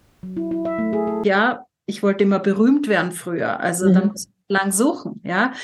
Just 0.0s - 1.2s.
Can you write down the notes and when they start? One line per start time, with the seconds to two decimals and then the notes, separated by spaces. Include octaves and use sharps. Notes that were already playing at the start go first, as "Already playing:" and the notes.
0.23 F#3
0.37 E4
0.51 E4
0.65 E5
0.79 A3
0.93 G#4
1.07 A4